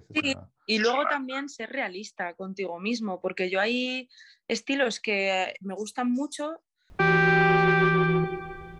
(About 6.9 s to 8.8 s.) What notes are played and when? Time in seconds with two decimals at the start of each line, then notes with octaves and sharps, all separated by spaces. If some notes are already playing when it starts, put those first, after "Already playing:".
7.00 E3 F#4 G4